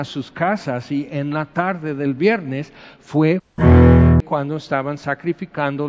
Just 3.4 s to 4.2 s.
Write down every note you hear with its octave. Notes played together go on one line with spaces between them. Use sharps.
E2 B2 E3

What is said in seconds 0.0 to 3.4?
sus casas y en la tarde del viernes fue